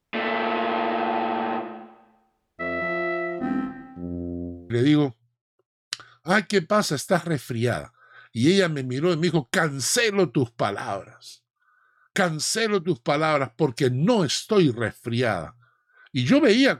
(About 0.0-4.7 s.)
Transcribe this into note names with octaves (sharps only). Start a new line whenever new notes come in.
A#2 A3
F2 E5
F3
E1 C4
F2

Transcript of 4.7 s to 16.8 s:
le digo, ay, ¿qué pasa? Estás resfriada. Y ella me miró y me dijo, cancelo tus palabras. Cancelo tus palabras porque no estoy resfriada. Y yo veía